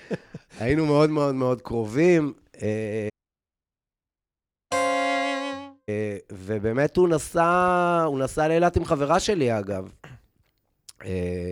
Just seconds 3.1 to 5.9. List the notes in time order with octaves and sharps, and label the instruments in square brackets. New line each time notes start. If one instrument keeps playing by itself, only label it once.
[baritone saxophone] C#4 [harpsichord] C5 [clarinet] F5